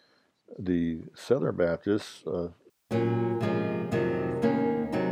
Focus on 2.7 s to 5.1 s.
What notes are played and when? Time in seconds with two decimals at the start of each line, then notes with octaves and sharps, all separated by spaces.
2.91 A#2 F#3 C#4
3.41 C3 F3 G#3 C#4
3.91 F2 C3 D#3 F#3
4.42 D#2 D#3 A#3 C#4
4.92 C3 F#3 C4 D#4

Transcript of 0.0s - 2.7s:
The Southern Baptists uh,